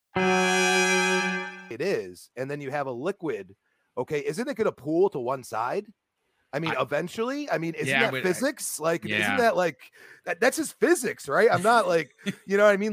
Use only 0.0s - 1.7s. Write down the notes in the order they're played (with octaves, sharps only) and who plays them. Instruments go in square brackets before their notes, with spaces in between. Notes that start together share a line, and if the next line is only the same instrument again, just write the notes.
[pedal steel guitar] F#3 [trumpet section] D4 G5 G#5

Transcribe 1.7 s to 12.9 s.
it is and then you have a liquid okay isn't it going to pool to one side? I mean I, eventually? I mean isn't yeah, that uh, physics? Like yeah. isn't that like that, that's just physics right? I'm not like you know what i mean?